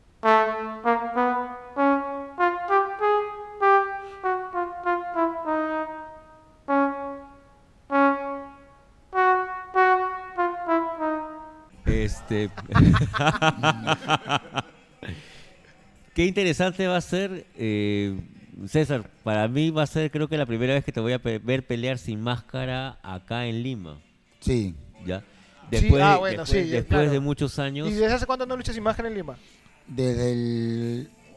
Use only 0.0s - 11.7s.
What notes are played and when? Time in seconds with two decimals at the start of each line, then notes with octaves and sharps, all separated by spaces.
0.24 A3
0.85 A#3
1.16 B3
1.78 C#4
2.39 F4
2.70 G4
3.01 G#4
3.62 G4
4.24 F#4
4.54 F4
4.85 F4
5.16 E4
5.46 D#4
6.69 C#4
7.91 C#4
9.15 F#4
9.76 F#4
10.38 F4
10.68 E4
10.99 D#4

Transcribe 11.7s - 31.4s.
Este. Qué interesante va a ser, eh, César. Para mí va a ser, creo que la primera vez que te voy a pe- ver pelear sin máscara acá en Lima. Sí. ¿Ya? Sí, Después, ah, de- bueno, después, sí, después claro. de muchos años. ¿Y desde hace cuánto no luchas sin máscara en Lima? Desde el...